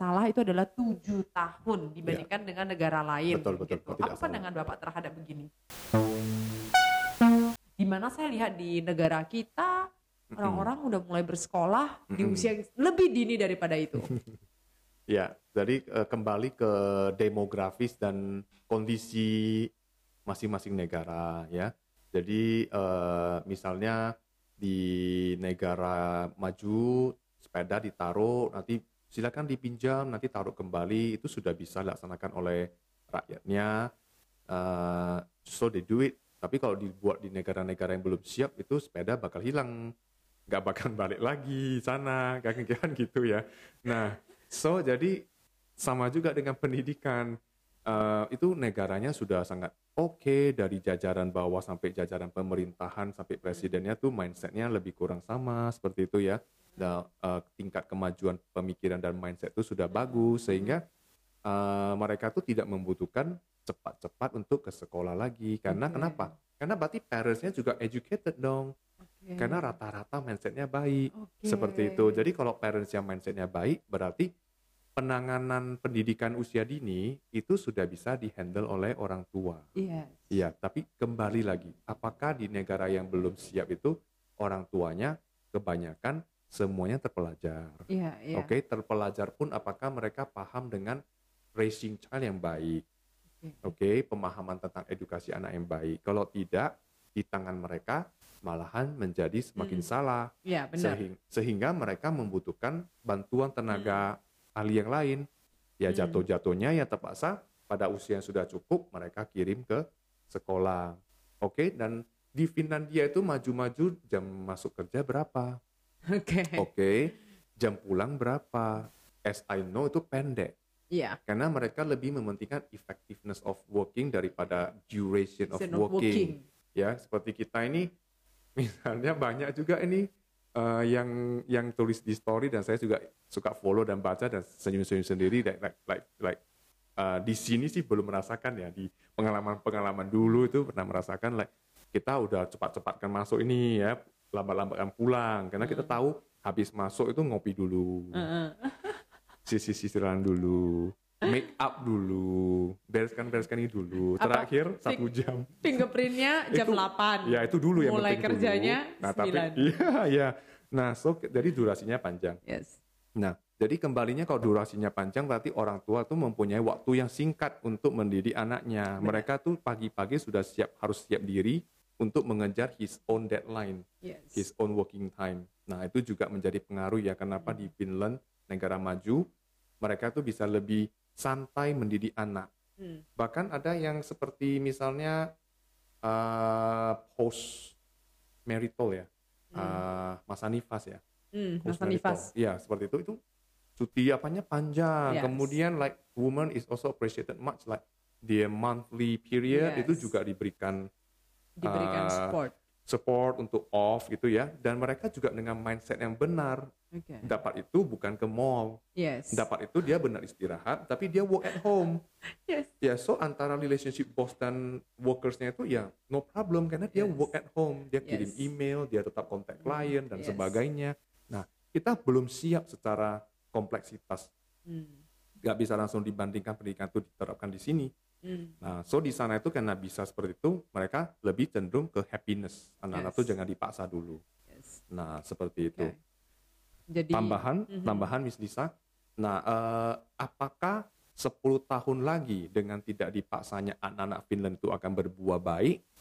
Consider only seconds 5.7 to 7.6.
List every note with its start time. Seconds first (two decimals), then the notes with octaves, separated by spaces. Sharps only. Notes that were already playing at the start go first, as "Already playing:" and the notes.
5.93 A2
6.74 F#5
7.21 A#3